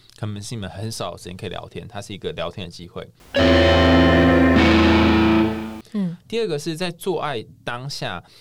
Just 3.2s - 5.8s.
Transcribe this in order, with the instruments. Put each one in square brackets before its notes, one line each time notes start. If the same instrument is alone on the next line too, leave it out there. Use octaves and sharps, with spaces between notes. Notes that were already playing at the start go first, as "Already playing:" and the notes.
[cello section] E2 C4 F4 [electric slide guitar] C#5 E5
[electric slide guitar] A3 E4 F#5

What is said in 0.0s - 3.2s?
可能是你们很少有时间可以聊天，它是一个聊天的机会。